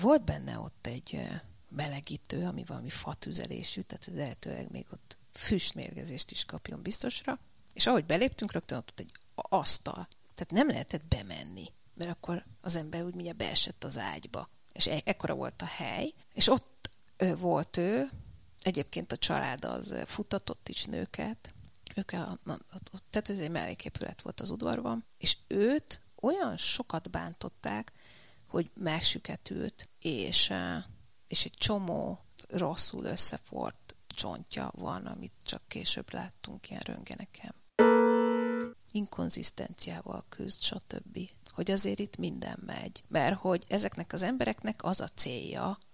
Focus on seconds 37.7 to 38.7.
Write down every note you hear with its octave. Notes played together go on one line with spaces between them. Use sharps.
A#3 A4 B4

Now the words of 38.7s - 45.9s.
inkonzisztenciával küzd, stb. Hogy azért itt minden megy. Mert hogy ezeknek az embereknek az a célja,